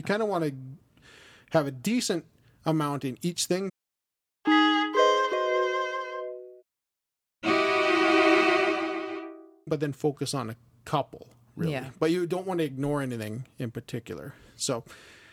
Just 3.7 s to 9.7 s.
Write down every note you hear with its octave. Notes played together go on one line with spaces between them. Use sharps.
D#4 G#4 B6
G#4 B4 C5 D#5
F#4 B4 C5 D#5
E4 F#4 G4 D#5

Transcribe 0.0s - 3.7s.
kind of want to have a decent amount in each thing,